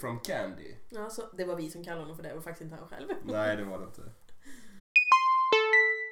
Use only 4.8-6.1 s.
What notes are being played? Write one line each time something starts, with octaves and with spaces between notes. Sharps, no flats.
D#7
C6
A4
B6